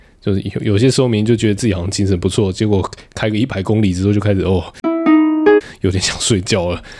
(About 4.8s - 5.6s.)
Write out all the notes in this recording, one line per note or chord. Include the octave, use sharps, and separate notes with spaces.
E4
D#4
G#4